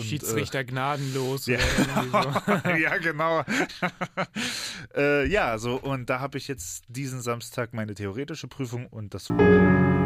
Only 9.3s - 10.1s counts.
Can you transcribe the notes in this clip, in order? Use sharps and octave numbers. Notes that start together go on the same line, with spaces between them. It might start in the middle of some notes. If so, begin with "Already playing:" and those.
Already playing: A#1
F#2 G#4
C#3